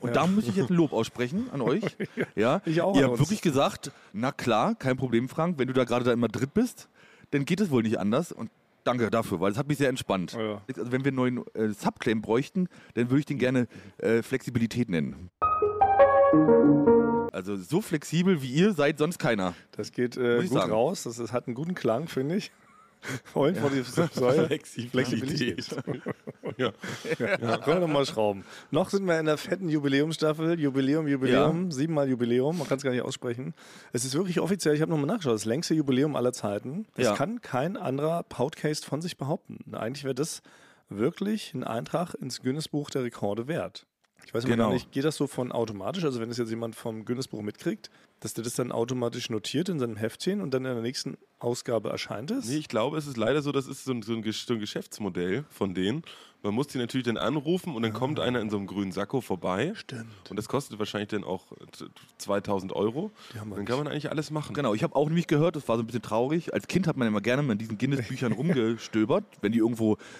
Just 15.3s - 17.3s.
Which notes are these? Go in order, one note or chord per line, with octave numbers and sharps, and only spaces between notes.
D#6
G#4
G5
C#5
D#3
A#3
D3
A#3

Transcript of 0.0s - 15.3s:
Und da muss ich jetzt ein Lob aussprechen an euch. Ja, Ich auch Ihr habt uns. wirklich gesagt, na klar, kein Problem, Frank, wenn du da gerade da in Madrid bist, dann geht es wohl nicht anders. Und danke dafür, weil es hat mich sehr entspannt. Ja. Also wenn wir einen neuen äh, Subclaim bräuchten, dann würde ich den gerne äh, Flexibilität nennen.